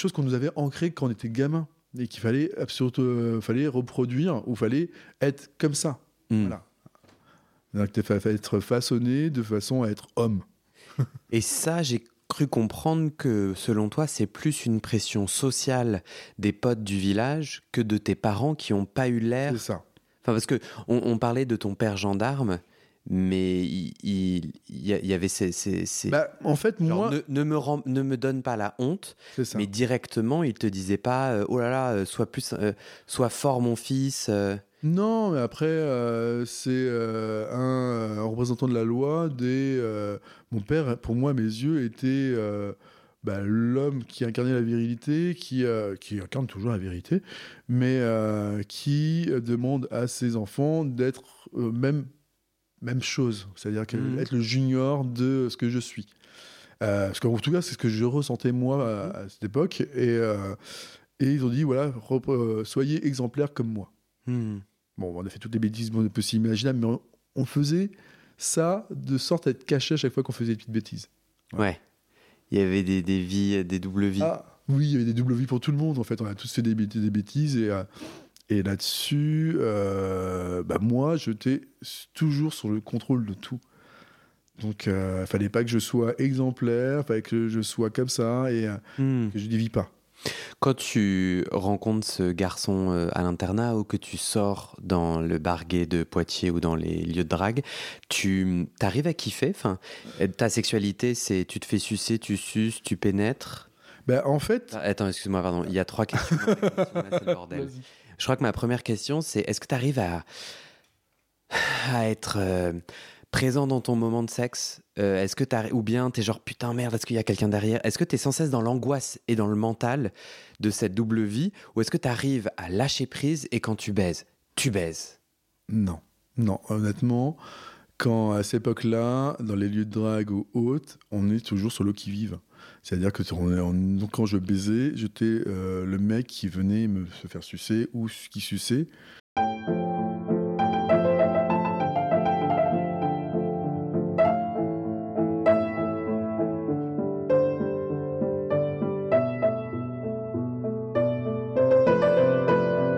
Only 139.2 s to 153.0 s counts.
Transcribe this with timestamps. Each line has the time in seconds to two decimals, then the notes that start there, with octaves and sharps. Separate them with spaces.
139.37 A2 G5
139.67 F3 A3
139.97 A2
140.28 F3 A3
140.59 A2 G5
140.73 G5
140.88 F3 A3 E5
141.04 C5
141.19 A2 E5
141.35 E5
141.49 F3 A3 A5
141.65 A5
141.80 D3 G5
141.96 F5
142.11 F3 A3 E5
142.25 G5
142.41 D3 G5
142.50 F5
142.57 E5
142.66 F5
142.72 F3 A3
143.02 D3 G5
143.33 F3 A3
143.63 D3
143.93 F3 A3
144.18 E5
144.24 A2 F5
144.55 E3 A3
144.85 A2
145.16 E3 A3
145.46 A2 E5
145.76 E3 A3
146.07 A2
146.38 E3 A3
146.68 D3
146.98 G3
147.30 D3 C5
147.60 G3
147.90 D3
148.21 G3
148.50 D3 D5
148.82 G3
149.12 B2 E5
149.42 A3 E5
149.73 B2
150.03 A3
150.34 B2
150.64 A3
150.95 B2 D5
151.25 A3
151.55 C3 C5
151.71 C5
151.86 F3 A3 B4
152.02 D5
152.17 C3 C5
152.47 F3 A3 B4
152.78 C3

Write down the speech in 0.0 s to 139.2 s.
choses qu'on nous avait ancrées quand on était gamin et qu'il fallait absolument euh, fallait reproduire ou fallait être comme ça. Hmm. Voilà. Donc, il fallait être façonné de façon à être homme. Et ça, j'ai cru comprendre que selon toi, c'est plus une pression sociale des potes du village que de tes parents qui n'ont pas eu l'air. C'est ça. Enfin, parce que on, on parlait de ton père gendarme, mais il, il- il y, avait ces. ces- ces- Bah, en fait, moi, ne, ne me ne me donne pas la honte, ça. mais directement, il te disait pas, euh, oh là là, euh, sois plus, euh, sois fort, mon fils. euh. Non, mais après, euh, c'est euh, un, euh, représentant de la loi. Des, euh, mon père, pour moi, mes yeux, était bah, l'homme qui incarnait la virilité, qui, qui incarne toujours la vérité, mais qui demande à ses enfants d'être même, même chose, c'est-à-dire Mhm. être le junior de ce que je suis. Parce qu'en tout cas, c'est ce que je ressentais moi à, à cette époque. Et, et ils ont dit voilà, soyez exemplaires comme moi. Hmm. Bon, on a fait toutes les bêtises bon, possibles imaginables, mais on, on faisait ça de sorte à être caché à chaque fois qu'on faisait des petites bêtises. Ouais. Il y avait des, des vies, des doubles vies. Ah, oui, il y avait des doubles vies pour tout le monde, en fait. On a tous fait des, bêtises, des bêtises et, euh, et là-dessus, euh, bah, moi, j'étais toujours sur le contrôle de tout. Donc, euh, il fallait pas que je sois exemplaire, il fallait que je sois comme ça et euh, Hmm. que je dévie pas. Quand tu rencontres ce garçon euh, à l'internat ou que tu sors dans le bar gay de Poitiers ou dans les lieux de drague, tu arrives à kiffer? Enfin, euh, Ta sexualité, c'est tu te fais sucer, tu suces, tu pénètres? Bah, en fait, Ah, Attends, excuse-moi, pardon, il y a trois questions. là, c'est le bordel. Je crois que ma première question, c'est est-ce que tu arrives à, à être euh, présent dans ton moment de sexe Euh, Est-ce que t'arri- ou bien t'es genre putain merde, est-ce qu'il y a quelqu'un derrière? Est-ce que t'es sans cesse dans l'angoisse et dans le mental de cette double vie Ou est-ce que t'arrives à lâcher prise et quand tu baises, tu baises? Non, non, honnêtement, quand à cette époque-là, dans les lieux de drague ou autres, on est toujours sur l'eau qui vive. C'est-à-dire que quand je baisais, j'étais euh, le mec qui venait me faire sucer ou qui suçait,